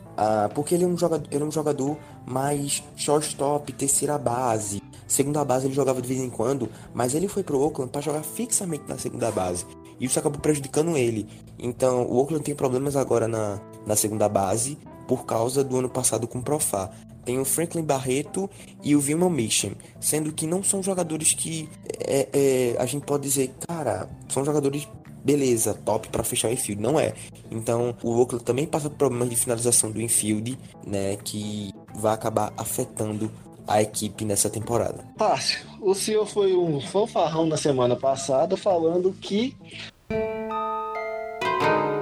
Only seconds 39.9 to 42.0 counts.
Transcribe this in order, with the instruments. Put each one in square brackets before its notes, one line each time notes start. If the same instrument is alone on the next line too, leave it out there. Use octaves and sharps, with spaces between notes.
[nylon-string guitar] A3 [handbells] E5 D7
[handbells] A5 D#6
E5 F5 C7
[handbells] F#4 [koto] B4 C5
[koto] D3 G#3 D#4 [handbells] G#4 A#4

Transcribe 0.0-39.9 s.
a, porque ele é um jogador, ele é um jogador mais shortstop, terceira base, Segunda base ele jogava de vez em quando, mas ele foi pro Oakland para jogar fixamente na segunda base. E isso acabou prejudicando ele. Então o Oakland tem problemas agora na, na segunda base por causa do ano passado com o Profá. Tem o Franklin Barreto e o Vilma Mission, sendo que não são jogadores que é, é, a gente pode dizer, cara, são jogadores beleza, top para fechar o infield, não é. Então, o Oakland também passa por problemas de finalização do infield, né, que vai acabar afetando a equipe nessa temporada? Fácil. O senhor foi um fanfarrão na semana passada falando que